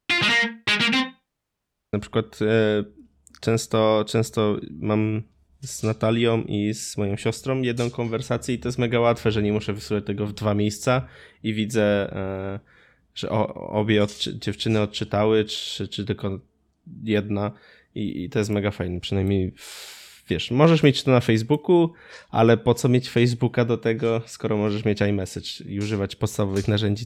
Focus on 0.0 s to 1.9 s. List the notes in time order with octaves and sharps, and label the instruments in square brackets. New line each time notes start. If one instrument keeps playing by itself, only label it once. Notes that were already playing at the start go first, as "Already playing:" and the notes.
[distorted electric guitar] F4
G#3
A#3
G#3
A#3
C4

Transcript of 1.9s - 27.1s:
Na przykład e, często, często mam z Natalią i z moją siostrą jedną konwersację i to jest mega łatwe, że nie muszę wysyłać tego w dwa miejsca i widzę, e, że obie odczy dziewczyny odczytały, czy, czy tylko jedna I, i to jest mega fajne, przynajmniej wiesz, możesz mieć to na Facebooku, ale po co mieć Facebooka do tego, skoro możesz mieć iMessage i używać podstawowych narzędzi